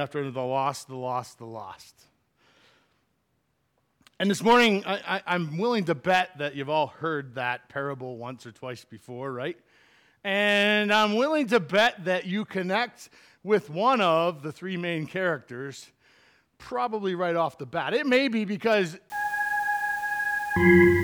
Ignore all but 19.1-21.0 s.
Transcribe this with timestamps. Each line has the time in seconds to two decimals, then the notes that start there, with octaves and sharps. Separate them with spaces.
19.12 G#5
20.56 F#2 F3 G#5 B5 C6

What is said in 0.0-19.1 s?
after another, the lost, the lost, the lost. And this morning, I, am willing to bet that you've all heard that parable once or twice before, right? And I'm willing to bet that you connect with one of the three main characters probably right off the bat. It may be because